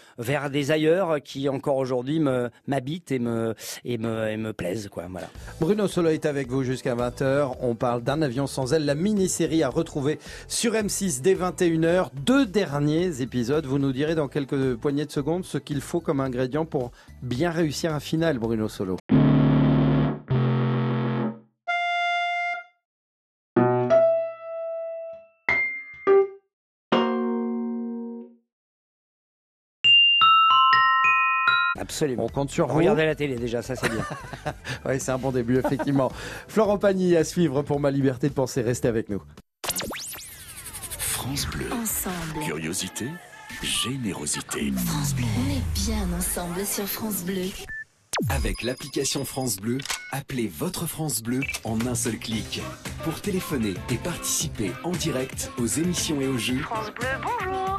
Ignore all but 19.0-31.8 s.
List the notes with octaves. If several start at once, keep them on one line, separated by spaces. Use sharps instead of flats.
B1 D3 A3 C4
C3 A3
F5
B2
E5
C7
G4
A#3 F#4 A#4 C5
F7
E6
C6
A#6
D#7
F6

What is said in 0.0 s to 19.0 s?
vers des ailleurs qui encore aujourd'hui me m'habitent et me et me et me plaisent quoi voilà. Bruno Solo est avec vous jusqu'à 20h. On parle d'un avion sans aile, la mini-série à retrouver sur M6 dès 21h. Deux derniers épisodes. Vous nous direz dans quelques poignées de secondes ce qu'il faut comme ingrédient pour bien réussir un final, Bruno Solo.